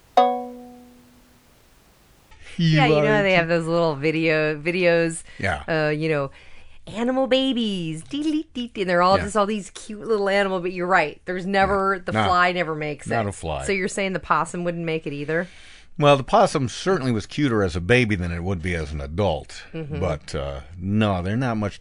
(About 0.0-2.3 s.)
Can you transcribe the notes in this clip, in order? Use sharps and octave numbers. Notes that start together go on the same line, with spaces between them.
B3 C#5 F#5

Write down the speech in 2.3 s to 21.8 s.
yeah, you know they have those little video videos. Yeah. Uh, you know, animal babies. And they're all Yeah. just all these cute little animal. But you're right. There's never the No. fly never makes it. Not a fly. So you're saying the possum wouldn't make it either? Well, the possum certainly was cuter as a baby than it would be as an adult. Mhm. But uh, no, they're not much.